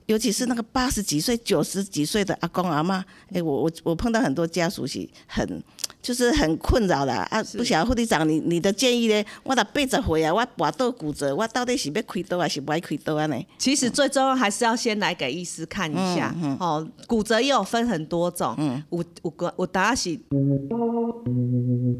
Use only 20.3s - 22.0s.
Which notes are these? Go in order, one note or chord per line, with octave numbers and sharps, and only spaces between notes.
C#3
A#3
B2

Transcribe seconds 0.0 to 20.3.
尤其是那个八十几岁、九十几岁的阿公阿妈，哎，我我我碰到很多家属是很就是很困扰的啊！不晓得护理长，你你的建议呢？我的八十岁啊，我滑倒骨折，我到底是要开刀还是不爱开刀啊？呢？其实最重要还是要先来给医师看一下。哦，骨折也有分很多种，有有个有打是。